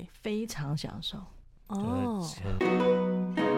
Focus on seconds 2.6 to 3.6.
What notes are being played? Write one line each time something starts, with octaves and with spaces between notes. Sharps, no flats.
F#3 B3 D#4 F#4
B4
C#3 G#3 B3 D#4